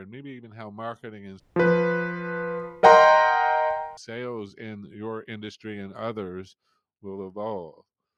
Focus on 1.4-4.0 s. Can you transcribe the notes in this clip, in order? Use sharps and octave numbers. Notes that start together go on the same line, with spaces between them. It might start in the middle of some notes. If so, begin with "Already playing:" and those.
F3 B4
A#4 D#5 F#5 G5 A#5 C6